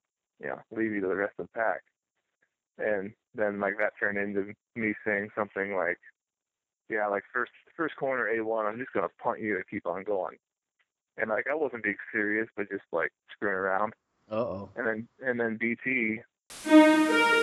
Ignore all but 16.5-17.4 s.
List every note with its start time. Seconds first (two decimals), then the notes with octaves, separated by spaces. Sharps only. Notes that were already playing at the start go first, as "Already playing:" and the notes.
16.68 D#4
17.09 A#4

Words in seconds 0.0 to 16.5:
you know, leave you to the rest of the pack, and then like that turned into me saying something like, yeah, like first first corner A one, I'm just gonna punt you and keep on going. And like I wasn't being serious, but just like screwing around. Uh oh. And then and then BT